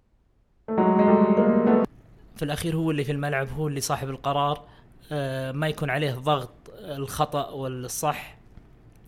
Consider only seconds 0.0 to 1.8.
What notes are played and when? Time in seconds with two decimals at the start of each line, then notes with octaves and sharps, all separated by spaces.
0.68 A3
0.78 F#3 G#3
0.99 G#3
1.07 G3 A3
1.37 G#3 A#3
1.66 A3 B3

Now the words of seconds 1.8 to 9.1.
في الأخير هو اللي في الملعب هو اللي صاحب القرار. آه، ما يكون عليه ضغط الخطأ والصح.